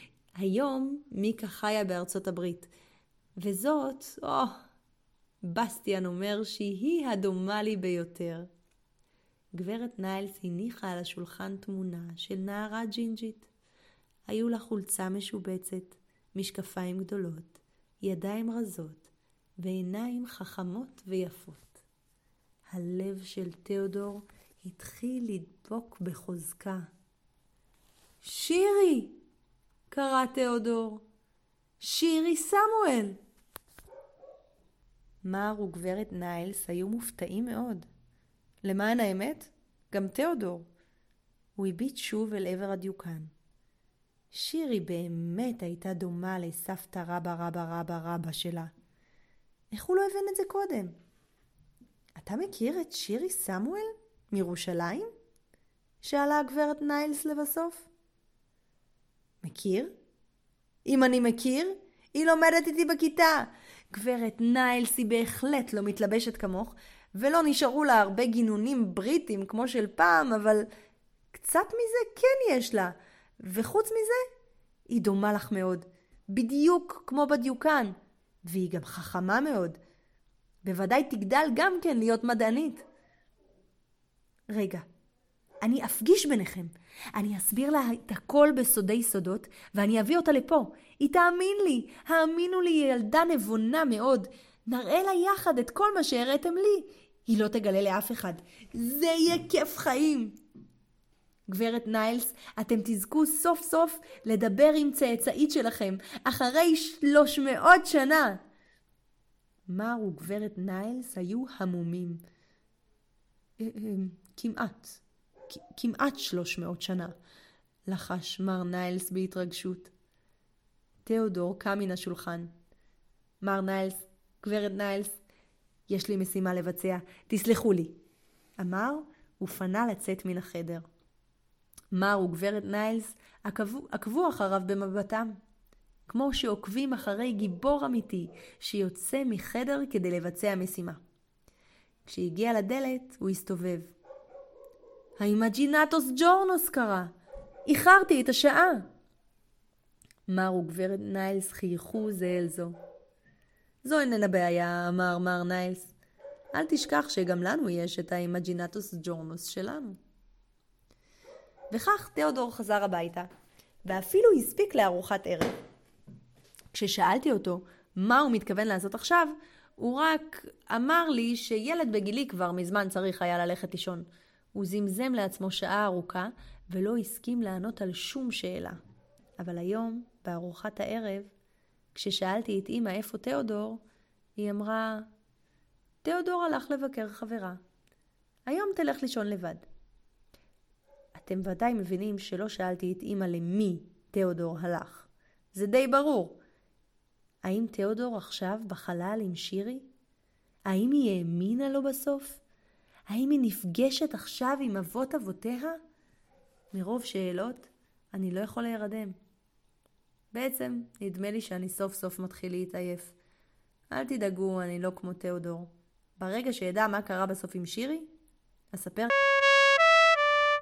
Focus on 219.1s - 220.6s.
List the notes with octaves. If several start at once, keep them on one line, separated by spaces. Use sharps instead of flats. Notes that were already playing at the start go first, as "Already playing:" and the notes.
Already playing: C#5
C#5
E5
D5